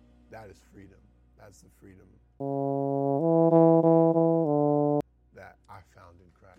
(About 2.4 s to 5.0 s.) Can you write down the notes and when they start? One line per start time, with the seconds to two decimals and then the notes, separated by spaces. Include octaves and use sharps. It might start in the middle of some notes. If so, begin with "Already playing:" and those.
Already playing: C#3
3.20 E3
3.51 E3
3.83 E3
4.14 E3
4.45 D3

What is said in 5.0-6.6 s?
that I found in Christ.